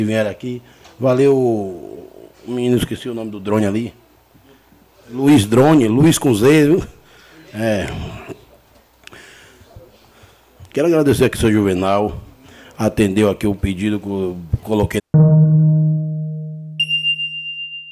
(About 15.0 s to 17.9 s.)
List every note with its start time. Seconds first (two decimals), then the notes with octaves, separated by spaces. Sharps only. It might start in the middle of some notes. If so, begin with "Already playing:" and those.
15.14 D#3
16.80 F7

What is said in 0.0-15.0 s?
vieram aqui. Valeu, o menino, esqueci o nome do drone ali. Luiz Drone, Luiz com Z, viu? É. Quero agradecer aqui ao seu Juvenal, atendeu aqui o pedido que eu coloquei